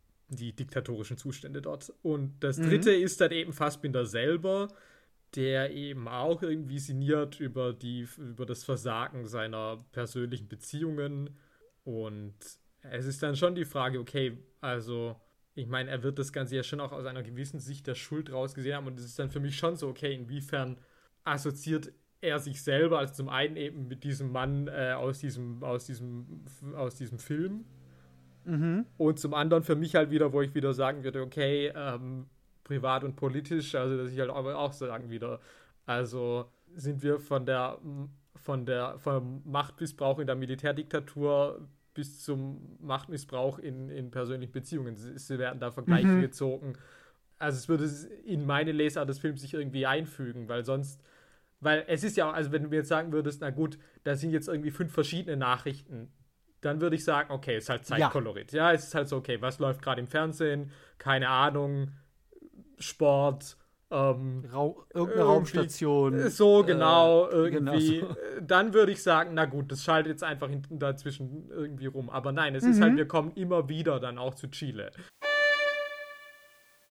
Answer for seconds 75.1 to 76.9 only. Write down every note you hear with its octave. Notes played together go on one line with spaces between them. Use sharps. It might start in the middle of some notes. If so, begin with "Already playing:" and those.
D5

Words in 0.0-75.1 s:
die diktatorischen Zustände dort. Und das mhm. dritte mhm. ist dann eben Fassbinder selber, der eben auch irgendwie sinniert über, die, über das Versagen seiner persönlichen Beziehungen. Und es ist dann schon die Frage, okay, also ich meine, er wird das Ganze ja schon auch aus einer gewissen Sicht der Schuld rausgesehen haben und es ist dann für mich schon so, okay, inwiefern assoziiert er sich selber, also zum einen eben mit diesem Mann äh, aus, diesem, aus, diesem, aus diesem Film. Mhm. Und zum anderen für mich halt wieder, wo ich wieder sagen würde, okay, ähm, privat und politisch, also dass ich halt auch, auch sagen wieder, also sind wir von der von der vom Machtmissbrauch in der Militärdiktatur bis zum Machtmissbrauch in, in persönlichen Beziehungen. Sie werden da Vergleiche mhm. gezogen. Also es würde in meine Lesart des Films sich irgendwie einfügen, weil sonst, weil es ist ja, also wenn du mir jetzt sagen würdest, na gut, da sind jetzt irgendwie fünf verschiedene Nachrichten, dann würde ich sagen, okay, ist halt Zeitkolorit. Ja. ja, es ist halt so, okay, was läuft gerade im Fernsehen? Keine Ahnung, Sport, ähm, Ra irgendeine Raumstation. So, äh, genau, äh, irgendwie. Genau so. Dann würde ich sagen, na gut, das schaltet jetzt einfach hinten dazwischen irgendwie rum. Aber nein, es mhm. ist halt, wir kommen immer wieder dann auch zu Chile.